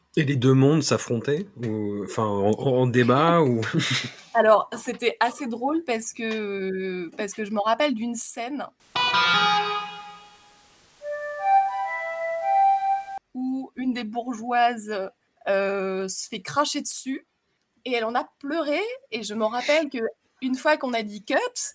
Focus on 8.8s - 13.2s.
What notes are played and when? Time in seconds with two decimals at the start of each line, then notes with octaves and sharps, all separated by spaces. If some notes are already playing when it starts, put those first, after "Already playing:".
8.96 B4
9.14 F3
9.34 G#4
11.01 D5
11.39 G5
11.68 B5
11.84 E5
12.39 G5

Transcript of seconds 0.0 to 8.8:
Et les deux mondes s'affrontaient ou, Enfin, en, débat ou... Alors, c'était assez drôle parce que, parce que je me rappelle d'une scène